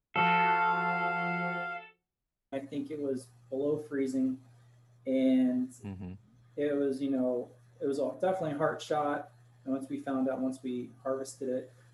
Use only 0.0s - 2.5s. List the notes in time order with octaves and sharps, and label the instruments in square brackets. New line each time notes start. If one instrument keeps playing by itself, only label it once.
[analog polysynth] F3 F#4 [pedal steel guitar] A4 [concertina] F5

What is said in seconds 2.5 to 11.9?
I think it was below freezing, and mm-hmm. it was you know it was all, definitely a heart shot. And once we found out, once we harvested it,